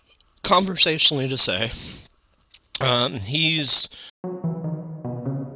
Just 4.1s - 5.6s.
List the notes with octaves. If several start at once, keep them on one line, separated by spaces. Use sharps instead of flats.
F#3
E3
D#3
B2
C#3